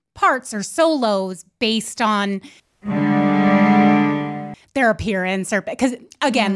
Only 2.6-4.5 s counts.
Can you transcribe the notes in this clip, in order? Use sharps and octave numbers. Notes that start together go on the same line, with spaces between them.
D3 G3 G#3